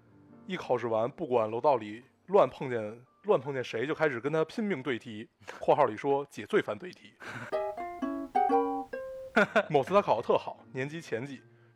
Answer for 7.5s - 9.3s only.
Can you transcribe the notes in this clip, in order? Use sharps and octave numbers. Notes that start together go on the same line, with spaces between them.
G4 D#5 E5 G#5
F4 F5
C#4 E4
G4 G#4 F#5
C#4 A#4 G5 B5
C5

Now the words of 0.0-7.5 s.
一考试完不管楼道里乱碰见乱碰见谁，就开始跟他拼命对题。（括号里说姐最烦对题。